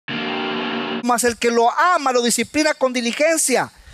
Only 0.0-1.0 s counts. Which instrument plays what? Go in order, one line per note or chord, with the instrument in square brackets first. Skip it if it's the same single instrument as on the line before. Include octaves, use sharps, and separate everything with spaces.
[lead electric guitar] D3 A#3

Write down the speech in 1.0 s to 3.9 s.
mas el que lo ama lo disciplina con diligencia.